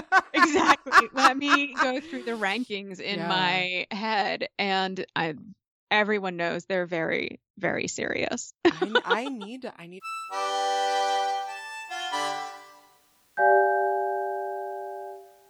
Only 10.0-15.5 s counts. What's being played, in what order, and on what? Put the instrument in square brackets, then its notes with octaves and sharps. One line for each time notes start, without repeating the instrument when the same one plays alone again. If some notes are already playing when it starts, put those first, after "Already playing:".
[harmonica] E6
D4 G4 B4
A5
F4 F#4
D3 G4 B5
[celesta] G4 D5 F5 G#5 G6